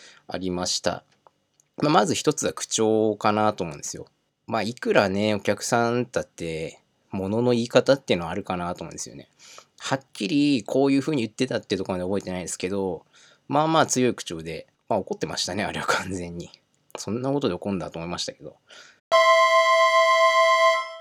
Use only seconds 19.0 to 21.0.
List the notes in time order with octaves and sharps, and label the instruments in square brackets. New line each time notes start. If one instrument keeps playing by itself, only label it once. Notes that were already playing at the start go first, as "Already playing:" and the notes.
[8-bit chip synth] E5 C6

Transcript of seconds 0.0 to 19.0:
ありました。まあ、まず一つは口調かなと思うんですよ。まあ、いくらね、お客さんだって、物の言い方っていうのはあるかなと思うんですよね。はっきりこういう風に言ってたってとこまで覚えてないですけど、まあまあ強い口調で、まあ怒ってましたね、あれは完全に。そんなことで怒んだと思いましたけど。